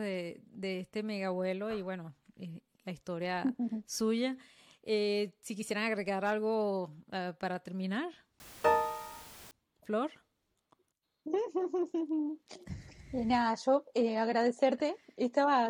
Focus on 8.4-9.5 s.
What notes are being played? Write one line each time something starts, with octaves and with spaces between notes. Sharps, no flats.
A#4 D#5 A5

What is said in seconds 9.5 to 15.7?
Flor. Y nada, yo eh, agradecerte. Estaba